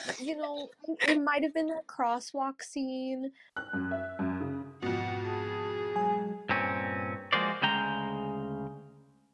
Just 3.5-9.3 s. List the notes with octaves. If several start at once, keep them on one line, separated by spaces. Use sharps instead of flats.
F#6
F#2
E5
F#2
C#3
F2 G#2 B2 F#5
G#4 A5
F#3 G#3 G#5
G2 A#2 C4 C#4
F3 G#3 A#3 F#4 C5 D5
D2 C#3 G#3 G5 A#5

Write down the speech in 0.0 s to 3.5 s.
you know, it might have been that crosswalk scene.